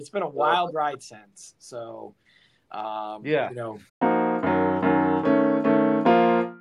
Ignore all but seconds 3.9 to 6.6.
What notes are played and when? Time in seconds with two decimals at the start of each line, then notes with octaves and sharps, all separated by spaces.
4.01 F3 A#3 D#4 F#4
4.43 F#2 D#3 F#3
4.82 F#2 D#3 F#3
5.23 D#3 A3 C#4
5.64 D#3 A3 C#4
6.05 F3 A#3 F4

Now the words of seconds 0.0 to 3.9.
It's been a wild ride since. So, um, Yeah. you know,